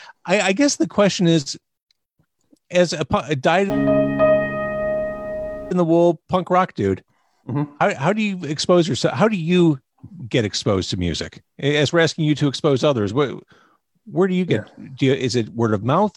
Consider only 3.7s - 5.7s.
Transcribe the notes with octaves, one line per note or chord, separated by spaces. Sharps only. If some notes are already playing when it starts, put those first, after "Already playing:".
Already playing: C#3 G#3 D#5
D#5
D#5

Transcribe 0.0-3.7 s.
I, I guess the question is, as a, a dyed